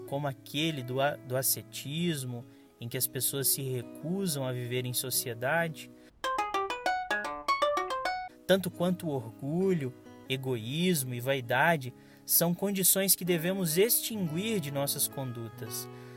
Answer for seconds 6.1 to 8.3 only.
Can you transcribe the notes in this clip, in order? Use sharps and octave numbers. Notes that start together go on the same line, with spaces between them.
C5
G#4
G4
B4
F#5
G#3
D3
C#6
D5
F#4
C5
F#5